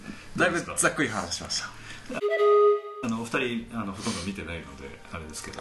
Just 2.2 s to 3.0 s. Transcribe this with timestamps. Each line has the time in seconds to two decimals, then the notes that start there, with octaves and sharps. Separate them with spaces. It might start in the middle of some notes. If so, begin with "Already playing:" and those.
2.21 G#4
2.29 E5
2.38 G#4